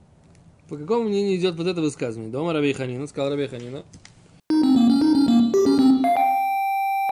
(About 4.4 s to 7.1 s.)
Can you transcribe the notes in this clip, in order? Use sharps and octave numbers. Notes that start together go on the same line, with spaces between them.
D#4
C4
A#3
C#4
D#4
C#4
A#3
G4
C#4
C4
F5
G5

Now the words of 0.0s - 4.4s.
По какому мнению идет вот это высказывание? Дома Раби Ханина, сказал Раби Ханина.